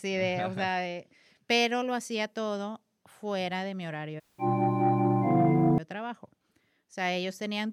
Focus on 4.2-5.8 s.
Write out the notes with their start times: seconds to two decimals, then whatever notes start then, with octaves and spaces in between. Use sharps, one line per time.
4.40 B2 G3 D4 F4 G5
5.23 D3 F3 B3 E4 F5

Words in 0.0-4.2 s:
y de, o sea, de- pero lo hacía todo fuera de mi horario